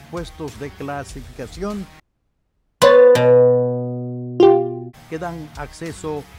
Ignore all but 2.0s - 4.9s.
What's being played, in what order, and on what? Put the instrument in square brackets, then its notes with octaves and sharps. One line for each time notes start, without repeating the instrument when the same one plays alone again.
[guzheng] B3 [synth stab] C5 C#5 A6
[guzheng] B2
[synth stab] F4 G4